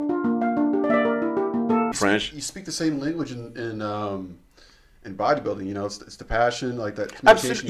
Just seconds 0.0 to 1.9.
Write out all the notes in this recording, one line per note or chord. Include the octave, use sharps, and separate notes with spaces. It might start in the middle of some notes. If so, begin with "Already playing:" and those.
Already playing: D4
F4
A#3
A#3 F5
D4
G4
D5
A#3 D5 E5
A#3 A#4
E4
G4
A#3
A#3 A4